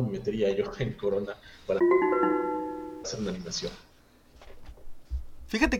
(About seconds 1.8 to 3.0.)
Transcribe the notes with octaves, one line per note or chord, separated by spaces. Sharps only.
F4
F#4
D#4
B4
D#4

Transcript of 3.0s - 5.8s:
hacer una animación. Fíjate